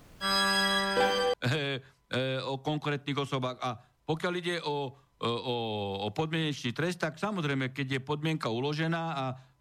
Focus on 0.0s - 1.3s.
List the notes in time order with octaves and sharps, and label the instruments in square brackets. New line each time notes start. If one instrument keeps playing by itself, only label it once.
[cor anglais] G3 [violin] G#6 B6
[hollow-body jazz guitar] B4 G5 [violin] G6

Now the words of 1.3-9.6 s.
E, o konkrétnych osobách. A pokiaľ ide o, o, o podmienečný trest, tak samozrejme, keď je podmienka uložená a e,